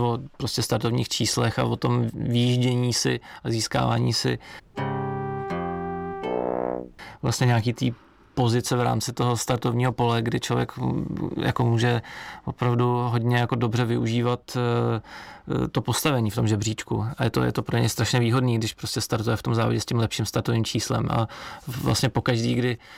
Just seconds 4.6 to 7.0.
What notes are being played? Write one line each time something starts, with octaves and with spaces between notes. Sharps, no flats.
G#2 C#3 G4
F2
B1 A4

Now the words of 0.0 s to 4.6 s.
o prostě startovních číslech a o tom výjíždění si a získávání si